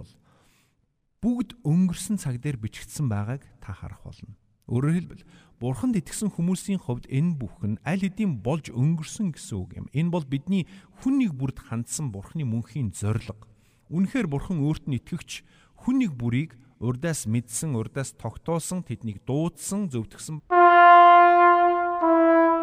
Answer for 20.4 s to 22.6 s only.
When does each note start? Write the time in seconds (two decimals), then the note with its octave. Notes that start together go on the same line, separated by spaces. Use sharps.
20.53 F4
22.02 E4